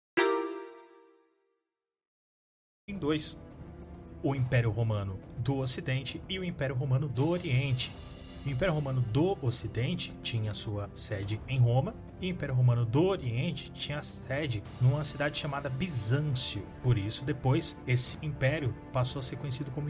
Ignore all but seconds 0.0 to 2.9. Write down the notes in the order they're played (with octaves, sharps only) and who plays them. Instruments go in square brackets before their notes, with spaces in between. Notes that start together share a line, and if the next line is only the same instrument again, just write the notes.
[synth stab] E4 F4 G4 A#4 A#5 D6